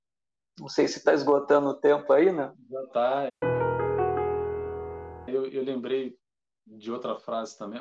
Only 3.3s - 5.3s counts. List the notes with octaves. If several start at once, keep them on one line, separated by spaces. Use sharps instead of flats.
E1 E2 B2 B4
A#4
G#4
F#4
G#4